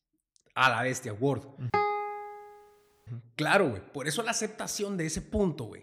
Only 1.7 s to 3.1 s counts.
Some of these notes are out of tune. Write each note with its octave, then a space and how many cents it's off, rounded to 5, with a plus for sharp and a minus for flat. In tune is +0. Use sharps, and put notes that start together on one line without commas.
G#4 -5